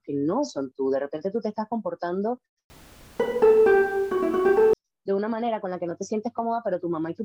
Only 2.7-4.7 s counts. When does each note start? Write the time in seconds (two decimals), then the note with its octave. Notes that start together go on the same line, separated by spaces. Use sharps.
3.20 B4
3.42 A4
3.66 G4
4.11 F#4
4.22 E4
4.34 F#4
4.45 G4
4.57 A4